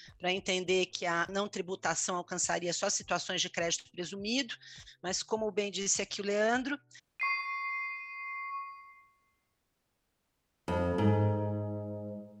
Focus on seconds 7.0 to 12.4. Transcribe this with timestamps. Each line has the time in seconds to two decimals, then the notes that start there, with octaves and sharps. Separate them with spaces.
7.20 C#6 C7 D#7
10.68 F2
10.98 G#2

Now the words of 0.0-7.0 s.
para entender que a não tributação alcançaria só situações de crédito presumido, mas como bem disse aqui o Leandro,